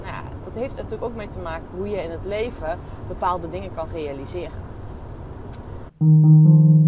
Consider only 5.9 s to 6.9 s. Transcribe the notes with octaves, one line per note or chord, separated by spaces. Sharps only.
D#3
D#3
F3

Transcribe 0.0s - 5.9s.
Nou ja, dat heeft natuurlijk ook mee te maken hoe je in het leven bepaalde dingen kan realiseren.